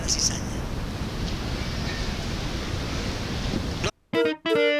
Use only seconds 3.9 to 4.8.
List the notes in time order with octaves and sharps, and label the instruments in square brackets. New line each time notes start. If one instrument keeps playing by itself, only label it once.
[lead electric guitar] E4 [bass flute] A#4
[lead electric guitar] D#4
E4
[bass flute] A4
[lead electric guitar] D4 [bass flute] A#4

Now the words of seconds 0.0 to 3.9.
a la cizaña. ¿Lo